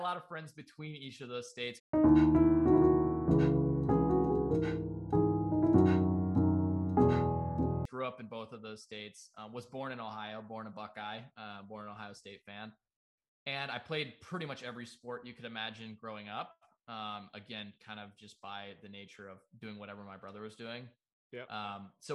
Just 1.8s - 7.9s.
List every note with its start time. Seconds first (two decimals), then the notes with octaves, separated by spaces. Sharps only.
1.93 D#4
2.04 D#2 D#3 E4
2.35 E4
2.65 D#2 D#3 F#4
2.73 E4
2.82 F#4
3.28 C#2 C#3 E3
3.88 C#2 C#3 E3 G#4
4.09 F#4
4.25 F#4
4.30 G#4
4.50 G#2 E3 A#4
5.12 G#2 E3 G#4
5.52 D#4
5.63 E4
5.74 F#2 D#3 F#4
6.36 F#2 D#3
6.97 E2 B2 G#4
7.59 E2 B2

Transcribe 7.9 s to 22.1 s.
Grew up in both of those states. Uh, was born in Ohio, born a Buckeye, uh, born an Ohio State fan, and I played pretty much every sport you could imagine growing up. Um, again, kind of just by the nature of doing whatever my brother was doing. Yeah. Um, so